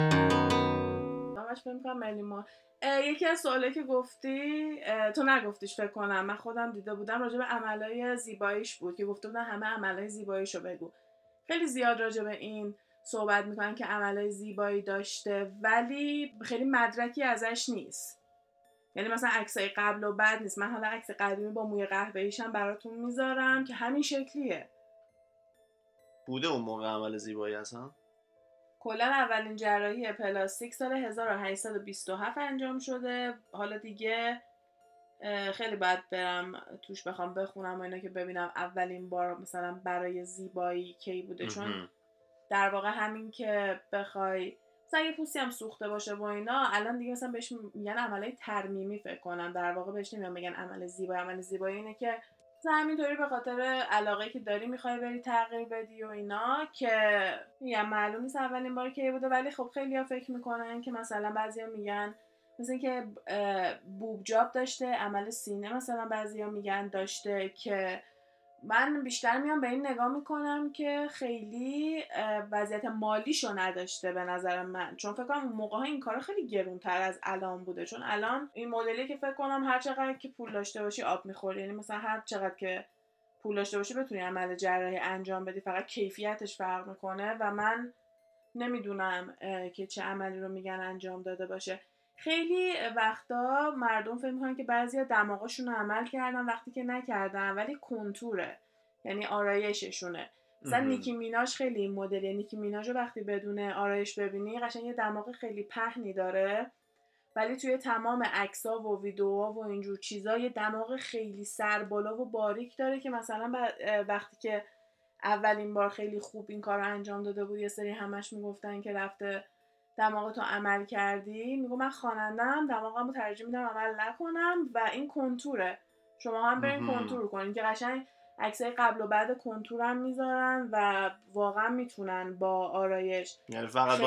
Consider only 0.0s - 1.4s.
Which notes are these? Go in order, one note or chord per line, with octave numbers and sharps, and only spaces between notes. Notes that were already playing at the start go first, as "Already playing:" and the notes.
Already playing: D#3 F#5
F#2
B3
B3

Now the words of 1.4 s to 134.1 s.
من بهش فکر می‌کنم مرلین مون- اه، یکی از سوالایی که گفتی تو نگفتیش فکر کنم. من خودم دیده بودم راجع به عملای زیباییش بود که گفته بودن همه عملای زیباییشو بگو. خیلی زیاد راجع به این صحبت می‌کنن که عملای زیبایی داشته ولی خیلی مدرکی ازش نیست. یعنی مثلا عکسای قبل و بعد نیست. من حالا عکس قدیمی با موی قهوه‌ایشم براتون می‌ذارم که همین شکلیه. بوده اون موقع عمل زیبایی اصلا کلا اولین جراحی پلاستیک سال 1827 انجام شده. حالا دیگه خیلی بعد برم توش بخوام بخونم و اینا که ببینم اولین بار مثلا برای زیبایی کی بوده. چون. در واقع همین که بخوای مثلا یه پوستی هم سوخته باشه با اینا الان دیگه مثلا بهش میگن عملای ترمیمی فکر کنم. در واقع بهش نمیان بگن عمل زیبایی. عمل زیبایی اینه که همینطوری به خاطر علاقه که داری می‌خوای بری تغییر بدی و اینا که میگم معلوم نیست اولین بار کی بوده. ولی خب خیلی ها فکر می‌کنن که مثلا بعضیا میگن مثل اه، بوب جاب داشته عمل سینه مثلا بعضیا میگن داشته که من بیشتر میام به این نگاه می‌کنم که خیلی وضعیت مالیشو نداشته به نظر من. چون فکر کنم موقع ها این کارا خیلی گرونتر از الان بوده. چون الان این مدلی که فکر کنم هر چقدر که پول داشته باشی آب می‌خوری. یعنی مثلا هر چقدر که پول داشته باشی بتونی عمل جراحی انجام بدی. فقط کیفیتش فرق می‌کنه و من نمی‌دونم که چه عملی رو میگن انجام داده باشه. خیلی وقتا مردم فکر می‌کنن که بعضی دماغاشون رو عمل کردن وقتی که نکردن ولی کنتوره. یعنی آرایششونه. مثلا. نیکی میناش خیلی این مدلیه نیکی میناش رو وقتی بدون آرایش ببینی قشنگ یه دماغ خیلی پهنی داره. ولی توی تمام عکس‌ها و ویدیوها و اینجور چیزا یه دماغ خیلی سربالا و باریک داره که مثلا وقتی که اولین بار خیلی خوب این کار رو انجام داده بود یه سری همش می‌گفتن که رفته دماغ تو عمل کردی میگو من خوانندم دماغم رو ترجیح میدم عمل نکنم و این کنتوره شما هم برین. contour کنین که قشنگ عکسای قبل و بعد contour هم می‌ذارن و واقعا می‌تونن با آرایش یعنی فقط با